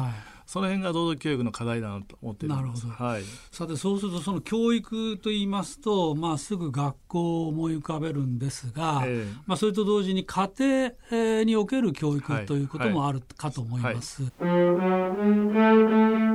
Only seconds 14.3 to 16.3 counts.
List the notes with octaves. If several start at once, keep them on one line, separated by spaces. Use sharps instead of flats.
F3
F#3
G#3
A3
A3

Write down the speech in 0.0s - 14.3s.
はいその辺が道徳教育の課題だなと思ってなるほど。はい。さて、そうすると、その教育と言いますと、まあ、すぐ学校を思い浮かべるんですが、えー、まあ、それと同時に家庭における教育ということもあるかと思います。